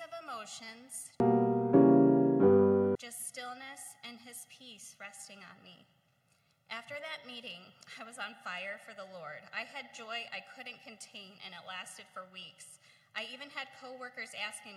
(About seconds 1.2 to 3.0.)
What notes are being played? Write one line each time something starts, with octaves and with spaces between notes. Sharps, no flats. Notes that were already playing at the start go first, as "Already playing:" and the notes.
Already playing: B2 G3 A#3
C#3 E3 G3 A#3 C#4
G2 G3 B3 G4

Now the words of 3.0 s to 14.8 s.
just stillness and His peace resting on me. After that meeting, I was on fire for the Lord. I had joy I couldn't contain, and it lasted for weeks. I even had coworkers asking